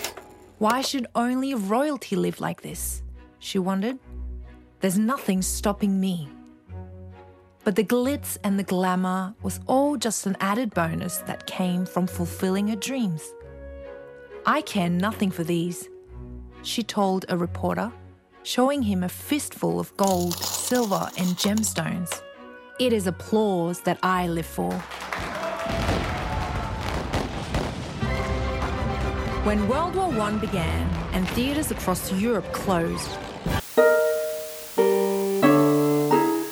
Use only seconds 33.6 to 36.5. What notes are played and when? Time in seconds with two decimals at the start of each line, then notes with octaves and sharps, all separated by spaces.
33.77 A#4 D#5
34.78 G3 A#4
35.42 D3 D4 C#5 E5
36.11 E4 G#4 A#5